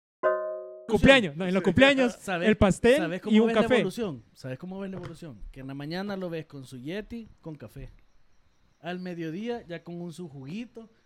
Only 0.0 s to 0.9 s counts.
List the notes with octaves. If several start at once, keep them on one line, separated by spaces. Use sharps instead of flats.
F#4 C5 C#5 D#5 D#6